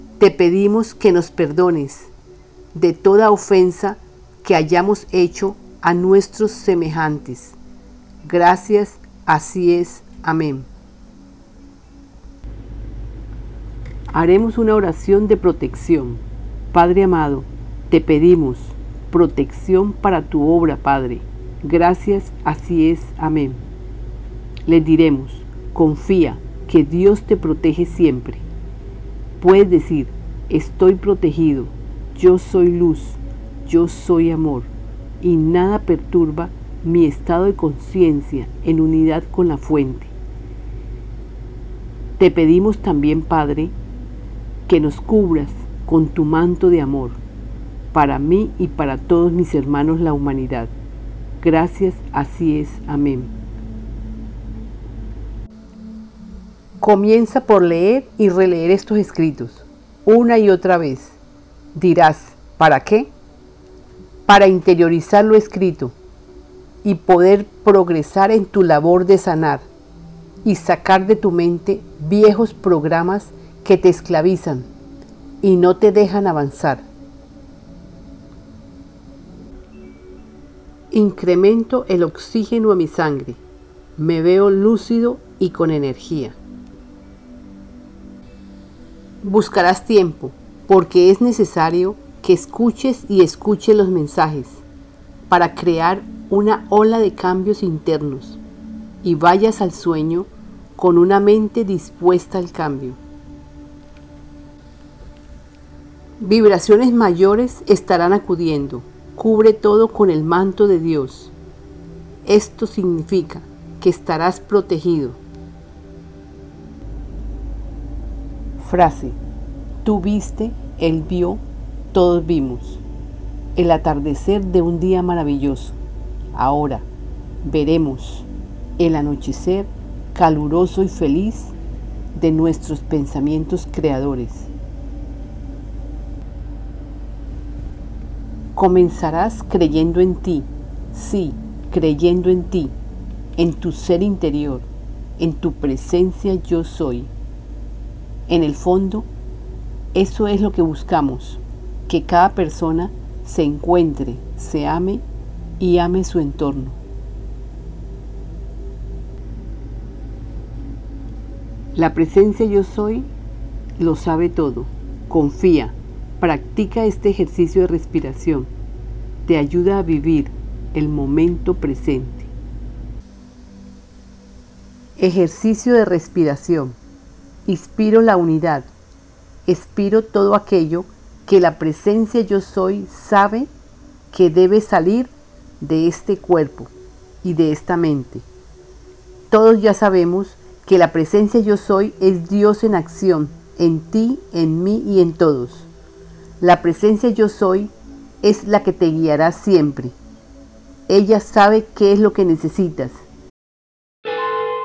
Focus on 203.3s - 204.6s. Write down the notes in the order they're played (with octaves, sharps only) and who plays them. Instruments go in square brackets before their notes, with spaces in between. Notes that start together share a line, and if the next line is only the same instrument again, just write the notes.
[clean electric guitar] A4 B4 G#5
[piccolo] C6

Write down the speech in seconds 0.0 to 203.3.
te pedimos que nos perdones de toda ofensa que hayamos hecho a nuestros semejantes. Gracias, así es. Amén. Haremos una oración de protección. Padre amado, te pedimos protección para tu obra, Padre. Gracias, así es. Amén. Les diremos, confía que Dios te protege siempre. Puedes decir, estoy protegido yo soy luz, yo soy amor, y nada perturba mi estado de conciencia en unidad con la fuente. Te pedimos también, Padre, que nos cubras con tu manto de amor, para mí y para todos mis hermanos la humanidad. Gracias, así es. Amén. Comienza por leer y releer estos escritos, una y otra vez Dirás, ¿para qué? Para interiorizar lo escrito y poder progresar en tu labor de sanar y sacar de tu mente viejos programas que te esclavizan y no te dejan avanzar. Incremento el oxígeno a mi sangre. Me veo lúcido y con energía. Buscarás tiempo porque es necesario que escuches y escuches los mensajes para crear una ola de cambios internos y vayas al sueño con una mente dispuesta al cambio. Vibraciones mayores estarán acudiendo. Cubre todo con el manto de Dios. Esto significa que estarás protegido. Frase. Tú viste, Él vio, todos vimos. El atardecer de un día maravilloso. Ahora veremos el anochecer caluroso y feliz de nuestros pensamientos creadores. Comenzarás creyendo en ti, sí, creyendo en ti, en tu ser interior, en tu presencia yo soy. En el fondo, eso es lo que buscamos, que cada persona se encuentre, se ame y ame su entorno. La presencia yo soy lo sabe todo. Confía, practica este ejercicio de respiración. Te ayuda a vivir el momento presente. Ejercicio de respiración. Inspiro la unidad expiro todo aquello que la presencia yo soy sabe que debe salir de este cuerpo y de esta mente. Todos ya sabemos que la presencia yo soy es Dios en acción, en ti, en mí y en todos. La presencia yo soy es la que te guiará siempre. Ella sabe qué es lo que necesitas.